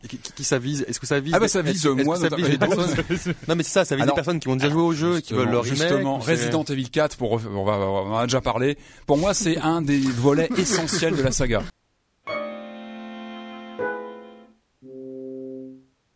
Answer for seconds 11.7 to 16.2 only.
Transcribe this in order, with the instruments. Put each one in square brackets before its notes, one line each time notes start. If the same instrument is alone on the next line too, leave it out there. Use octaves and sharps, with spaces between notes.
[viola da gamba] A3 C4 F4 [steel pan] D5 D#5 C#6
[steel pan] G#4 B4
[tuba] C3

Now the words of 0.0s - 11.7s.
qui, qui- qui ça vise? Est-ce que ça vise Ah bah ça vise que moi ça vise les doses Non mais c'est ça, ça vise Alors, des personnes qui ont déjà joué au jeu et qui veulent leur remake. Resident Evil 4 pour on va on en a déjà parlé. Pour moi c'est un des volets essentiels de la saga.